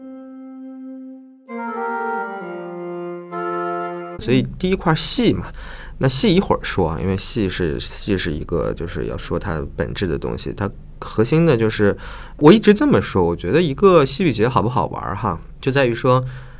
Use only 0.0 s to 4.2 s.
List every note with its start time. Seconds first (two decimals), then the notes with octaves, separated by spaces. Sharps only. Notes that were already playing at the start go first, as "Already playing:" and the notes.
Already playing: C4
1.48 A#3 C5
1.58 A#4
1.67 A4
1.72 A#3 G4 A#4
1.95 A3
2.18 G3
2.41 F3
3.31 F3 F4 A4